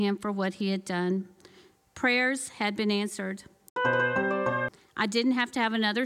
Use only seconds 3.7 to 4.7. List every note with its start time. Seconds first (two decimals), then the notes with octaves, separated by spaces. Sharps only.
3.76 B4
3.84 B2 C5
3.93 B4
3.99 C5
4.16 G3 C4 G4 C5
4.30 D5
4.46 B2 C5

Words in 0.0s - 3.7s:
Him for what He had done. Prayers had been answered.